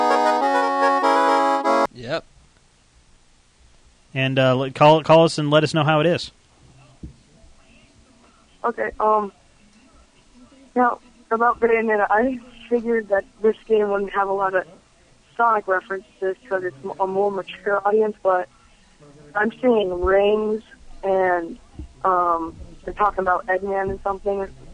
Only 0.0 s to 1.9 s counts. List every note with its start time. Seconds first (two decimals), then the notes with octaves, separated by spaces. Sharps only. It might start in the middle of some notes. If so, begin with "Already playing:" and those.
Already playing: B3 D#4 G#4
0.10 A#4 C#5
0.25 B4 D#5
0.40 C#4 F#4 G#4
0.54 B4
0.61 A#4
0.81 A#4 C#5
1.02 C#4 E4 G#4 A#4
1.15 B4
1.27 A#4
1.63 A#3 C#4 E4 G#4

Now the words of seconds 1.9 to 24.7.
Yep. And uh, let- call call us and let us know how it is. Okay. Um. Now about Bayonetta, I figured that this game wouldn't have a lot of Sonic references because it's a more mature audience, but I'm seeing rings and um, they're talking about Eggman and something,